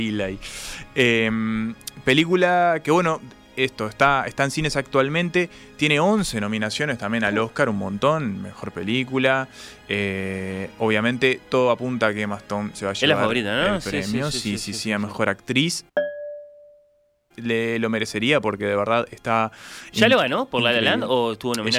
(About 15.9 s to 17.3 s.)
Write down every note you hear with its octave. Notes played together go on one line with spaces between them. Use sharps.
D5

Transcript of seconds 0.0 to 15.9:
ahí. Em, película que, bueno, esto está, está en cines actualmente. Tiene 11 nominaciones también al Oscar, un montón. Mejor película. Eh, obviamente, todo apunta a que Emma Stone se va a Es la llevar favorita, ¿no? el Sí, premio. sí, Sí, sí, a mejor actriz.